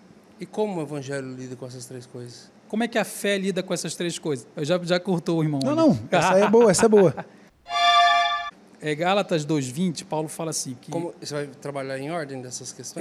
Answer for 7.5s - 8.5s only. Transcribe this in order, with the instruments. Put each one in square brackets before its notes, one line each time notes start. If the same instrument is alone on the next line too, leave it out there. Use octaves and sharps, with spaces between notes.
[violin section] F5 G#5 D6 A6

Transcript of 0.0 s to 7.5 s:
E como o evangelho lida com essas três coisas? Como é que a fé lida com essas três coisas? Eu já, já cortou o irmão. Não, ali. não. Essa aí é boa, essa é boa.